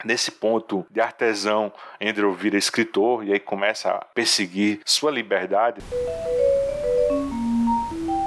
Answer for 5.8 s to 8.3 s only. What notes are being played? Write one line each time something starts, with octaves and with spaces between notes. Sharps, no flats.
B4
E5
B4
C#5
D5
B4
D5
C#4
A#3
A#5
E4
G5